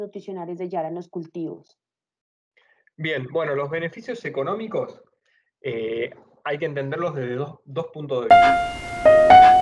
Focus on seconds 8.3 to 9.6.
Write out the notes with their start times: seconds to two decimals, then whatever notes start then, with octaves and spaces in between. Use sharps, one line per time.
8.31 F5
9.05 D#5
9.30 F#5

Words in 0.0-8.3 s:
nutricionales de Yara en los cultivos. Bien, bueno, los beneficios económicos eh, hay que entenderlos desde dos, puntos de